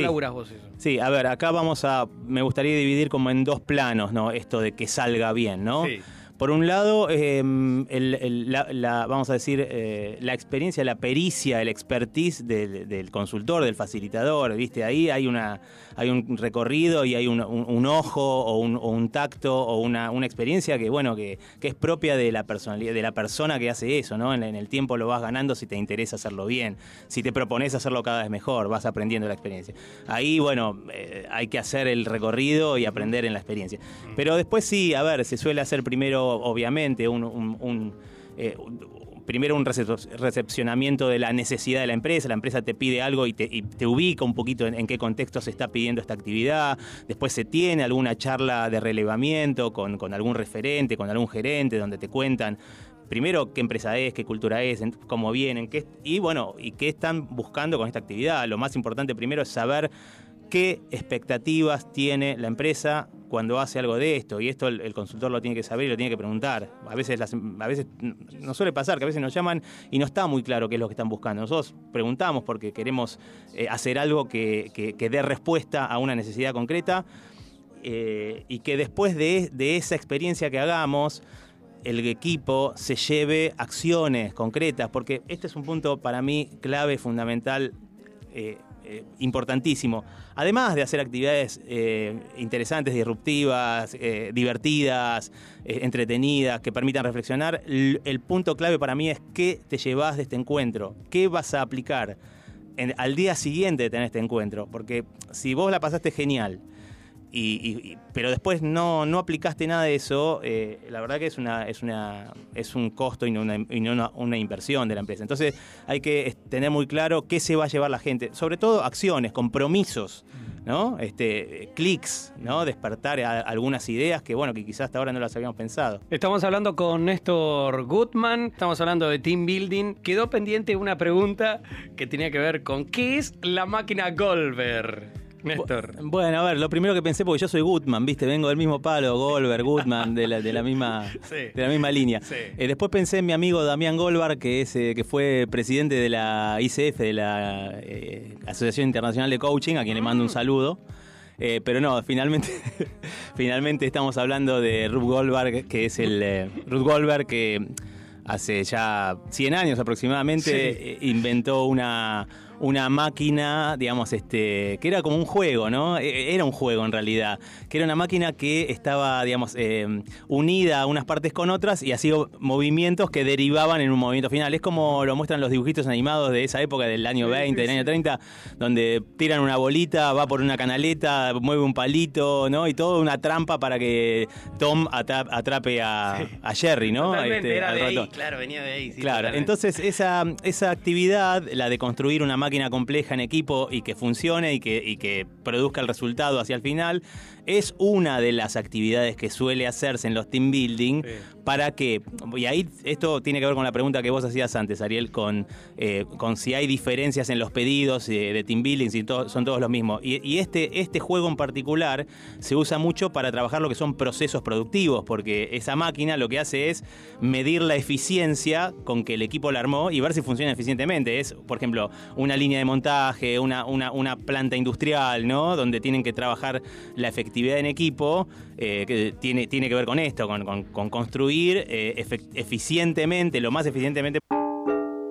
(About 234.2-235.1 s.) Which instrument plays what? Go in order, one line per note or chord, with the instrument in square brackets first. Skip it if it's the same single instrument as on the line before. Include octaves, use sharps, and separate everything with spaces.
[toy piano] D4 G#4 D5 A5 C6
D4 G#4 B4 E5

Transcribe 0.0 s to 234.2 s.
laburás vos eso? Sí, a ver, acá vamos a, me gustaría dividir como en dos planos, ¿no? Esto de que salga bien, ¿no? Sí. Por un lado, eh, el, el, la, la, vamos a decir, eh, la experiencia, la pericia, el expertise del, del, consultor, del facilitador, ¿viste? Ahí hay, una, hay un recorrido y hay un, un, un ojo o un, o un, tacto o una, una experiencia que, bueno, que, que, es propia de la personalidad, de la persona que hace eso, ¿no? En, en, el tiempo lo vas ganando si te interesa hacerlo bien. Si te propones hacerlo cada vez mejor, vas aprendiendo la experiencia. Ahí, bueno, eh, hay que hacer el recorrido y aprender en la experiencia. Pero después sí, a ver, se suele hacer primero obviamente eh, primero un recepcionamiento de la necesidad de la empresa, la empresa te pide algo y te, ubica un poquito en, qué contexto se está pidiendo esta actividad, después se tiene alguna charla de relevamiento con, algún referente, con algún gerente, donde te cuentan primero qué empresa es, qué cultura es, cómo vienen, y bueno, y qué están buscando con esta actividad. Lo más importante primero es saber qué expectativas tiene la empresa cuando hace algo de esto y esto el, consultor lo tiene que saber y lo tiene que preguntar. A veces, las, a veces nos suele pasar que a veces nos llaman y no está muy claro qué es lo que están buscando. Nosotros preguntamos porque queremos eh, hacer algo que, que, que, dé respuesta a una necesidad concreta eh, y que después de, de esa experiencia que hagamos el equipo se lleve acciones concretas, porque este es un punto para mí clave, fundamental eh, eh, importantísimo. Además de hacer actividades eh, interesantes, disruptivas, divertidas, entretenidas, que permitan reflexionar, el, punto clave para mí es qué te llevas de este encuentro, qué vas a aplicar al día siguiente de tener este encuentro. Porque si vos la pasaste genial, y, pero después no, no aplicaste nada de eso, eh, la verdad que es una, es una es un costo y no, una, una, inversión de la empresa. Entonces hay que tener muy claro qué se va a llevar la gente, sobre todo acciones, compromisos, ¿no? Este, clics, ¿no? Despertar algunas ideas que bueno, que quizás hasta ahora no las habíamos pensado. Estamos hablando con Néstor Gutman, estamos hablando de team building. Quedó pendiente una pregunta que tenía que ver con ¿qué es la máquina Golver? Bueno, a ver, lo primero que pensé, porque yo soy Goodman, ¿viste? Vengo del mismo palo, Goldberg, Goodman, de la, de la, misma, de la misma línea. Eh, después pensé en mi amigo Damián Goldberg, que, es, eh, que fue presidente de la ICF, de la eh, Asociación Internacional de Coaching, a quien le mando un mm. saludo. pero no, finalmente, finalmente estamos hablando de Ruth Goldberg, que es el Ruth Goldberg que hace ya 100 años aproximadamente inventó una una máquina, digamos, este, que era como un juego, ¿no? E, e, era un juego en realidad, que era una máquina que estaba, digamos, eh, unida a unas partes con otras y hacía movimientos que derivaban en un movimiento final. Es como lo muestran los dibujitos animados de esa época, del año 20, del año 30, donde tiran una bolita, va por una canaleta, mueve un palito, ¿no? Y todo una trampa para que Tom atrape a, Jerry, ¿no? Este, era de ahí, claro, venía de ahí. claro, entonces esa, esa actividad, la de construir una máquina, máquina compleja en equipo y que funcione y que, y que produzca el resultado hacia el final, es una de las actividades que suele hacerse en los team building para que, y ahí esto tiene que ver con la pregunta que vos hacías antes, Ariel, con, eh, con si hay diferencias en los pedidos de, team building, si son todos los mismos. Y, este, este juego en particular se usa mucho para trabajar lo que son procesos productivos, porque esa máquina lo que hace es medir la eficiencia con que el equipo la armó y ver si funciona eficientemente. Es, por ejemplo, una línea de montaje, una, una, planta industrial, ¿no? Donde tienen que trabajar la efectividad en equipo, eh, que tiene, tiene que ver con esto, con, construir eh, eficientemente, lo más eficientemente